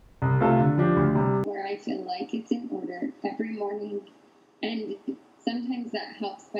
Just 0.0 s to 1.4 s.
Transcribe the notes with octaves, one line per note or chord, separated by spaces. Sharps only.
C2
C3 A3 F4 A4
D3
F3 D4 G4
D2
C3 G3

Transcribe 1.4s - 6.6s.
where I feel like it's in order every morning. And sometimes that helps by